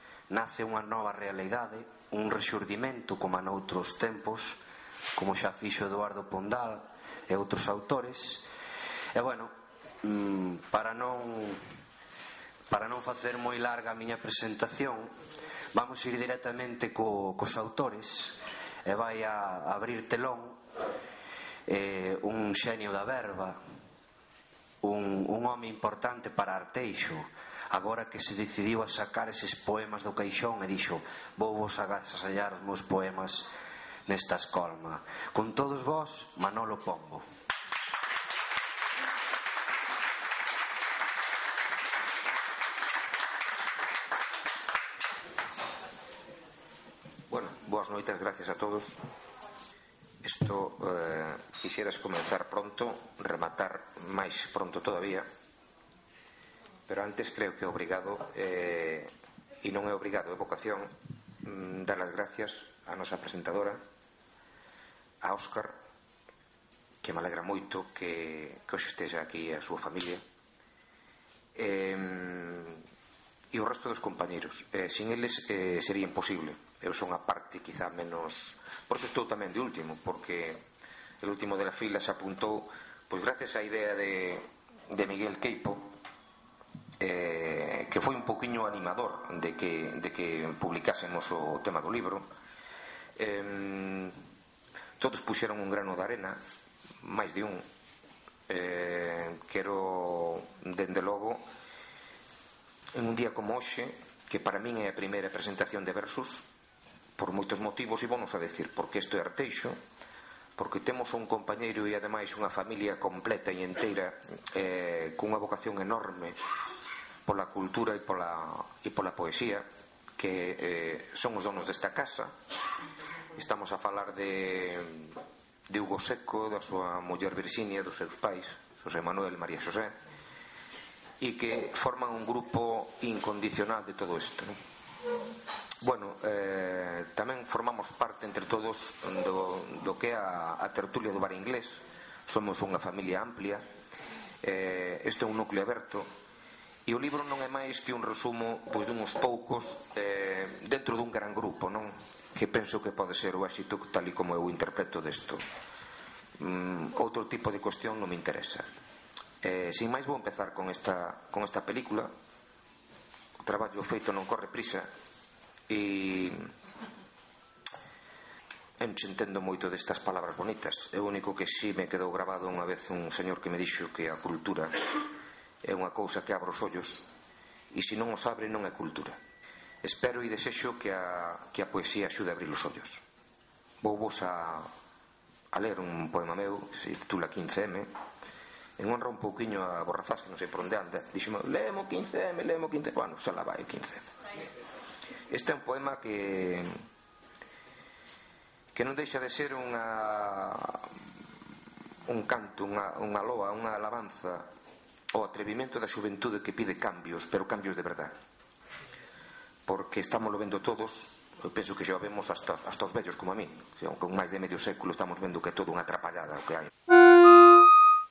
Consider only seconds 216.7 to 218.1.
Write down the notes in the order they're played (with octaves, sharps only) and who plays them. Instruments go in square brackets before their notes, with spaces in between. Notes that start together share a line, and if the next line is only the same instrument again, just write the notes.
[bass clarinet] F4 [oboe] F#5
[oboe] D#6